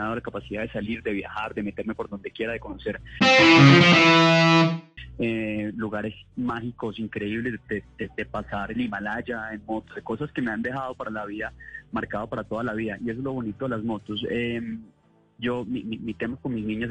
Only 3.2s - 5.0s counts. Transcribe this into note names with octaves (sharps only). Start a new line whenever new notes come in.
C4
E3
C#3
F3
F3
E3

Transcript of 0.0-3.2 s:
ha dado la capacidad de salir, de viajar, de meterme por donde quiera, de conocer